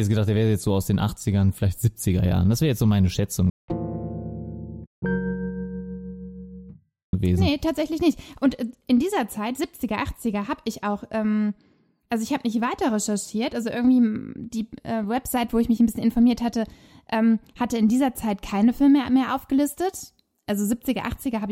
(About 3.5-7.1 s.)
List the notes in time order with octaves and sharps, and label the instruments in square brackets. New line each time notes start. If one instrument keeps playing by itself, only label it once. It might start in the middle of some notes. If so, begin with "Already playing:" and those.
[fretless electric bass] D#2 A2 E3 F3
[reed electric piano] C#2 F#3 A#4 G6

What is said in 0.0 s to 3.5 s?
jetzt gedacht, der wäre jetzt so aus den 80ern, vielleicht 70er Jahren. Das wäre jetzt so meine Schätzung